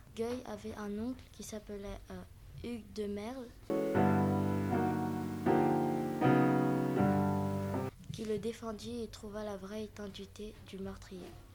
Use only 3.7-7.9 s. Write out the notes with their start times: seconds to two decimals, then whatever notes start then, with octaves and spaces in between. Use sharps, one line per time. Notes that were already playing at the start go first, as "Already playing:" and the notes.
Already playing: E3 G#3 C#4 F#4 A4
3.95 G2 D3 G3 B3 E4
4.70 D3 F#3 A#3 D#4 F#4
5.46 D3 F3 A#3 D#4 G4
6.21 C#3 F#3 B3 D#4
6.96 G2 D3 G3
7.74 C3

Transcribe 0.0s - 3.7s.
Gueule avait un oncle qui s'appelait euh, Hugues de Merle,